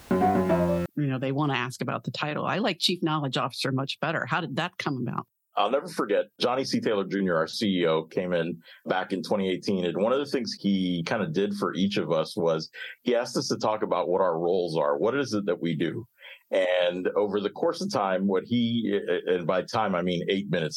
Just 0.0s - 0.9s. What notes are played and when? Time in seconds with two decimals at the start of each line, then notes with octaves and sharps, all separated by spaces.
0.11 F#2
0.21 G2 F#5
0.35 F#2
0.49 F2 E5
0.59 D#5
0.68 D5